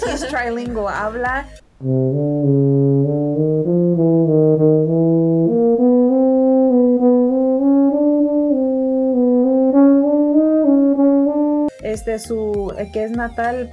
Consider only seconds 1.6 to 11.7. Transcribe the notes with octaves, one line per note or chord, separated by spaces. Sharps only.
C3
D3
C#3
D3
D#3
F3
E3
D#3
D#3
E3
A#3
B3
C4
B3
B3
C4
C#4
D4
D4
C4
B3
C4
C#4
D4
D#4
C#4
C#4
D4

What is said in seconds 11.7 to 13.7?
este su eh, que es natal